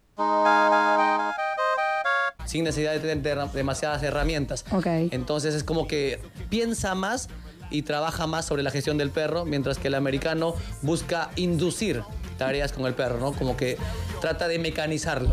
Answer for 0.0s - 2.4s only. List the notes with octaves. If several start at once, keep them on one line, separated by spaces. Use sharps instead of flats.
G#3 D#4
F5 G#5
F5 G#5
D#5 G5
F5 G#5
D#5 G5
C5 D#5
D#5 G5
C#5 F5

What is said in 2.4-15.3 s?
Sin necesidad de tener demasiadas herramientas. Ok. Entonces es como que piensa más y trabaja más sobre la gestión del perro, mientras que el americano busca inducir tareas con el perro, ¿no? Como que trata de mecanizarlo.